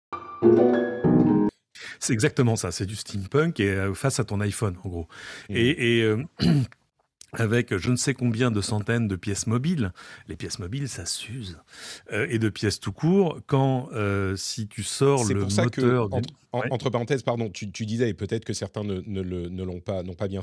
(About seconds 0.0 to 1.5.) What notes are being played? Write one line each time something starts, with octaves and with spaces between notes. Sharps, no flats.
D6
A#2 A3 A#3 F#4 G#4
B3 E4 F#4 D5 F#5
G#6
B1 E2 D3 D#3 F#3
G#3 D#4